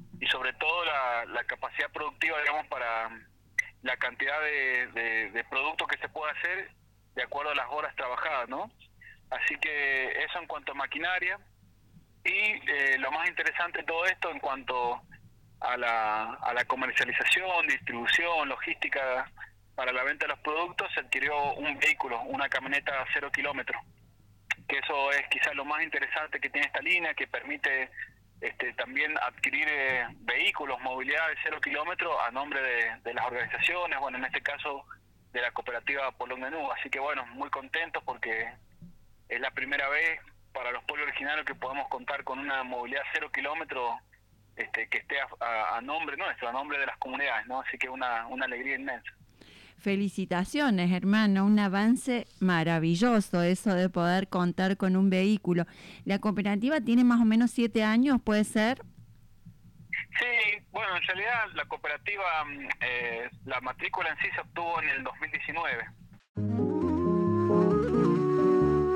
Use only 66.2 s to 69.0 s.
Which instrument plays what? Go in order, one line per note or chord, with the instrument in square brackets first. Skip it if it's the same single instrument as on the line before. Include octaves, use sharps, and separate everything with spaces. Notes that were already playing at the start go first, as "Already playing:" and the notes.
[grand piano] G#2 [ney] G#3
[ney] A#3
[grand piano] F#3 D4 G#4 [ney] B3
[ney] D#4
[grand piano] F2 [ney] F4
[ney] D#4
F4
[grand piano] F3 G#3
G#2
F3 G#3 D#4 G#4
[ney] F#4
[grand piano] D2 [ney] G#4
[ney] B4
F#4
[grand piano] D3 F3 A#3 [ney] G#4
[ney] F4
[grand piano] D3 [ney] F#4
[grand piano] F#3 B3 D4
D2